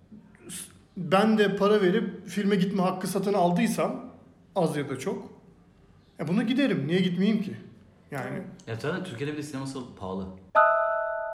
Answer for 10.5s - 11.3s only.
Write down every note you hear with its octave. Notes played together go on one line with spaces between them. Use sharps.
D#5 E5 A5 D#6 E6 F#6